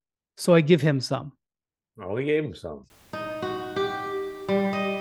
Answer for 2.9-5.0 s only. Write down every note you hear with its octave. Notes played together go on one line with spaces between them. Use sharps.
D#4
F#4
G4
G3
D#5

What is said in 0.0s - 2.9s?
So I give him some. oh, he gave him some.